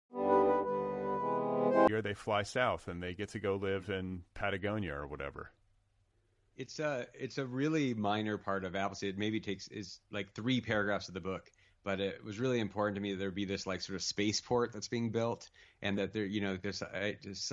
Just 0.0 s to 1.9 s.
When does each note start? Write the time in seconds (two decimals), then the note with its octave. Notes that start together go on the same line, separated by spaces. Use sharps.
0.12 D#2 D3 G3 B3
0.29 B4
0.47 B4
0.64 D#2 D3 G3 B3 B4
1.16 C3 E3 G#3 B3
1.69 C3 E3 G#3 C5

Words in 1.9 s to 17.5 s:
year they fly south and they get to go live in Patagonia or whatever. It's a it's a really minor part of Appleseed. It maybe takes is like three paragraphs of the book, but it was really important to me that there be this like sort of spaceport that's being built, and that there you know there's a,